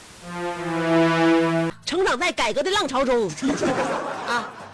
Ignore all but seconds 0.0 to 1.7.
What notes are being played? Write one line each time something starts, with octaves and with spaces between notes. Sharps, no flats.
F3
E3